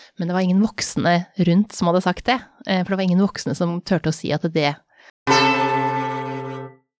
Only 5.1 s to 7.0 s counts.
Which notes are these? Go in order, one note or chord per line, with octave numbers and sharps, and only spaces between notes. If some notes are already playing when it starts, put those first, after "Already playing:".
C3 A4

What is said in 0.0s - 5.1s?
Men det var ingen voksne rundt som hadde sagt det. Eh, for det var ingen voksne som turte å si at det,